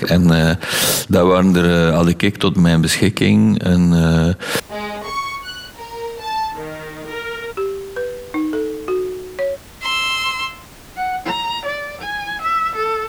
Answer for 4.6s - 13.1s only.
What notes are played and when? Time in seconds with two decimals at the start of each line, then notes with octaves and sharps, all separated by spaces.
4.72 G#3
5.06 C#6
5.44 F#6
5.76 A#4
6.19 A5
6.56 D#3
7.10 A#4
7.57 G4
7.96 B4
8.34 D#4
8.53 A4
8.88 F#4
9.39 C#5
9.83 C6 E6
10.96 F#5
11.26 A#5
11.65 D5
12.01 G#5
12.42 E5
12.75 A4